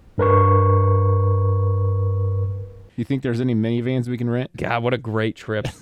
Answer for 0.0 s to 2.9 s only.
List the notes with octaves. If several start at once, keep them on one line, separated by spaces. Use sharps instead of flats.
G2 A#4 B4 C#6